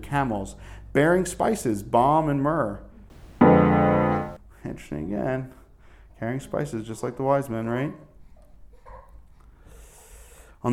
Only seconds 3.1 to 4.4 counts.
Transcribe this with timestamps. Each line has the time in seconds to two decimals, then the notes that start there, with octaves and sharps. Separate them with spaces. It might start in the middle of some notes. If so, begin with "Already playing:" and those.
3.41 F2 D3 G#3 B3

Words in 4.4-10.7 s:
Interesting again. Carrying spices, just like the wise men, right? On